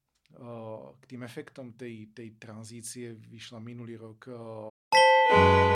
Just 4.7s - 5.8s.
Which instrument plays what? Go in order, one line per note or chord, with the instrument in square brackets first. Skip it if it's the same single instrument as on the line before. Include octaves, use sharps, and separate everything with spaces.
[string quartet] C5 [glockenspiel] A5 B6 G7
[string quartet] F#2 G#3 B4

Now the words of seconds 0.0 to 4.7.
k tým efektom tej, tej tranzície vyšla minulý rok